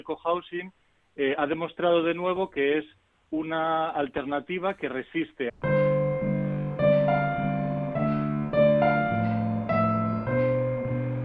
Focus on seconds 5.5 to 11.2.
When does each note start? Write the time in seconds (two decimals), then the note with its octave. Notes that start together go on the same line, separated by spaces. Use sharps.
5.64 D3 G3 D4 C5
6.21 D3 G3 D4
6.79 D3 G3 C4 D5
7.08 F5
7.38 D3 G3 C4
7.95 D3 A3 D4 E5
8.53 D3 A3 D4 D5
8.82 F5
9.11 A2 F3 A3
9.69 A2 F3 A3 E5
10.27 B2 B3 D4 C5
10.85 B2 B3 D4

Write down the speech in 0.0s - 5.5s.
cohousing eh, ha demostrado de nuevo que es una alternativa que resiste